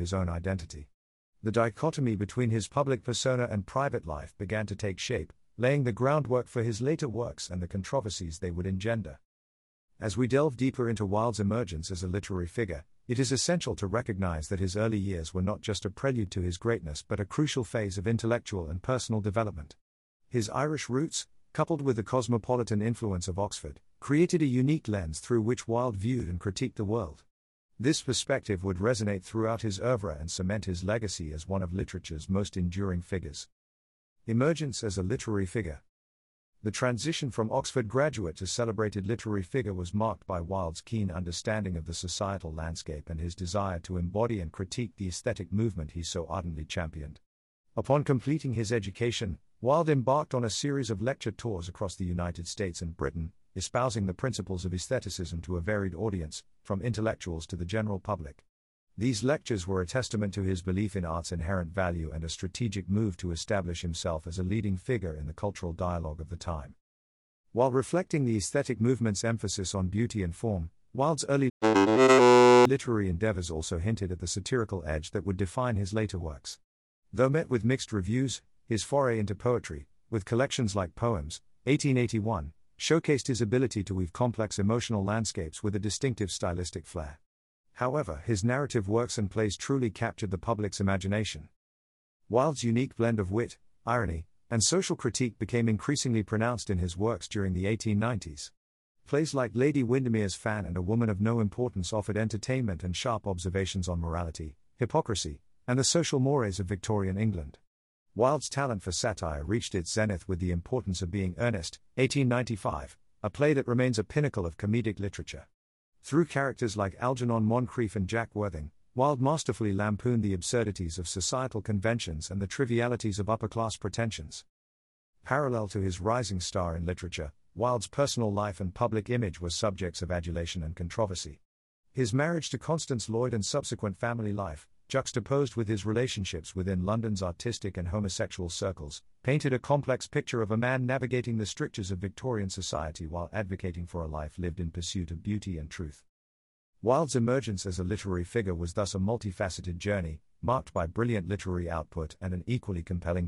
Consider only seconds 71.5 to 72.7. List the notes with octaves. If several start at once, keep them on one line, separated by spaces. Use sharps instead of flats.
A2
G2
A2
C3
C3
B2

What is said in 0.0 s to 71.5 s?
his own identity. The dichotomy between his public persona and private life began to take shape, laying the groundwork for his later works and the controversies they would engender. As we delve deeper into Wilde's emergence as a literary figure, it is essential to recognize that his early years were not just a prelude to his greatness but a crucial phase of intellectual and personal development. His Irish roots, coupled with the cosmopolitan influence of Oxford, created a unique lens through which Wilde viewed and critiqued the world. This perspective would resonate throughout his oeuvre and cement his legacy as one of literature's most enduring figures. Emergence as a literary figure. The transition from Oxford graduate to celebrated literary figure was marked by Wilde's keen understanding of the societal landscape and his desire to embody and critique the aesthetic movement he so ardently championed. Upon completing his education, Wilde embarked on a series of lecture tours across the United States and Britain, espousing the principles of aestheticism to a varied audience, from intellectuals to the general public. These lectures were a testament to his belief in art's inherent value and a strategic move to establish himself as a leading figure in the cultural dialogue of the time. While reflecting the aesthetic movement's emphasis on beauty and form, Wilde's early